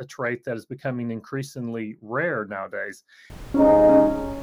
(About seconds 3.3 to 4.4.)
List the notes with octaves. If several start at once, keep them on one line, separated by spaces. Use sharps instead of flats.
C3 F3 G#3 C#4 D#4 G#4
C#4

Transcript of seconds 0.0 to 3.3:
trait that is becoming increasingly rare nowadays.